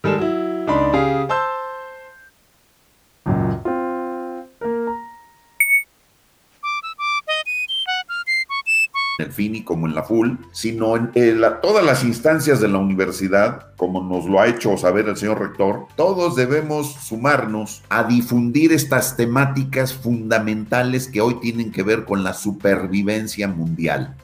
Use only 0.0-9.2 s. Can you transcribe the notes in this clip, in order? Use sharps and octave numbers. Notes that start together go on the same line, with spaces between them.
D#3 G3 G#3 A4 E7
F#3 E4
C#2 D4 D#4 D5 B5 C6
C#3 G4 G#4 F5
C5 A5 C6 E6 G6
C#2 F#2 A#2
C4 F4
A#3 A#4
A#5
C#7
D6
E6
D6
D#5
D#7
G7
F#5
F6
C7
C#6
E7
C#6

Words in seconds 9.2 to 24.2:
el FINI como en la FUL, sino en todas las instancias de la universidad, como nos lo ha hecho saber el señor rector, todos debemos sumarnos a difundir estas temáticas fundamentales que hoy tienen que ver con la supervivencia mundial.